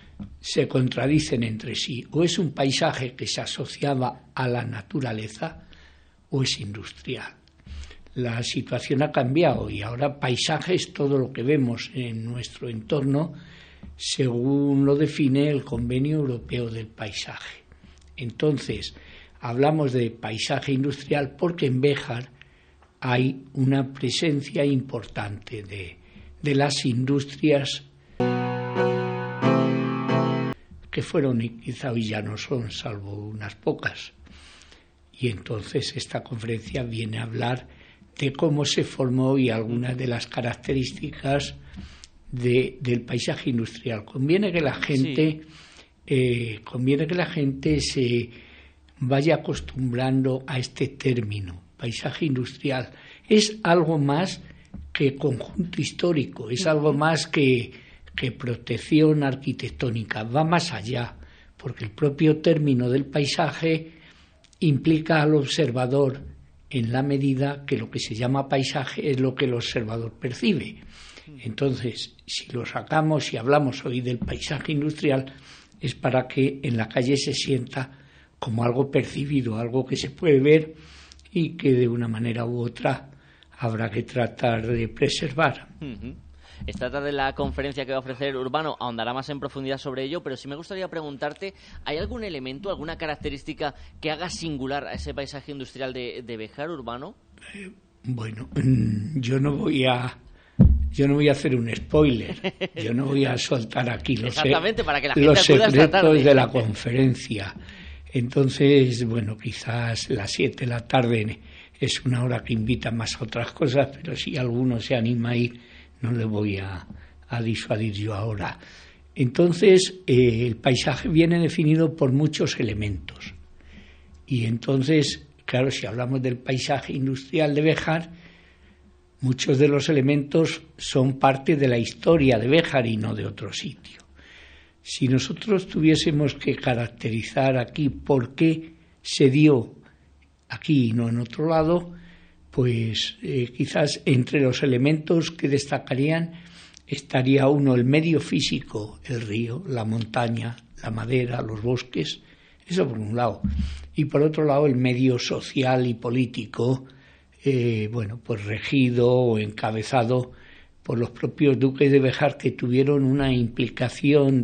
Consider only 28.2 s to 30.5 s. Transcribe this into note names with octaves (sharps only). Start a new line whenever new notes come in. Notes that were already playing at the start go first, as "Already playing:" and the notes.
Already playing: B2 F#3 B3 F#4 B4
B2 F#3 B3 F#4 B4
C3 E3 A3 C4
C3 E3 A3 C4